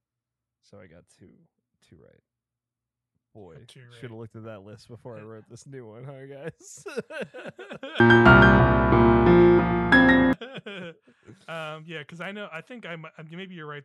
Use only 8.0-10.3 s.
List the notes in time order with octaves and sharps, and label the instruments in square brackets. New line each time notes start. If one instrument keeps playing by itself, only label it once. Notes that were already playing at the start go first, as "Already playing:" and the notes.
Already playing: [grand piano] A#2 G6
G6
C2 F6
G6
C2
A#2
F3
F3
C4 G#6
A#6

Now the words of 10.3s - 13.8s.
um, yeah, because I know I think I'm maybe you're right.